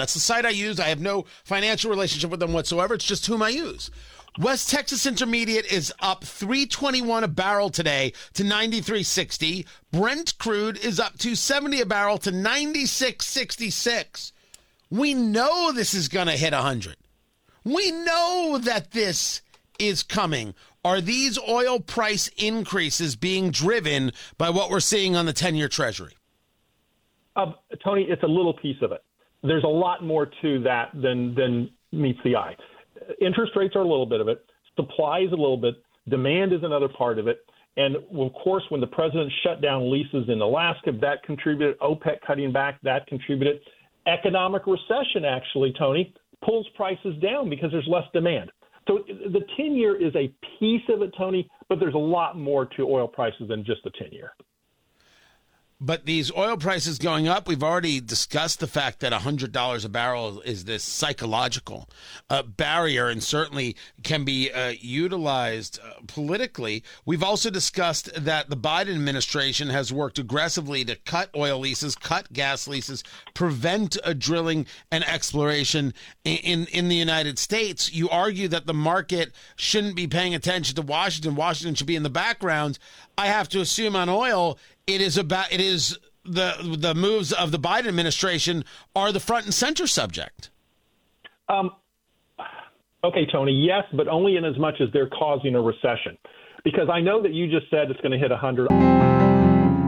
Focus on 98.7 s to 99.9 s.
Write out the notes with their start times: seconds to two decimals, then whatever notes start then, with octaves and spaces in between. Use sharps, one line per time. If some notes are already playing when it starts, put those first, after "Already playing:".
Already playing: F2 C3 G3 C4 G#5
98.80 C4
99.00 C3
99.20 G3
99.41 F2
99.61 C#3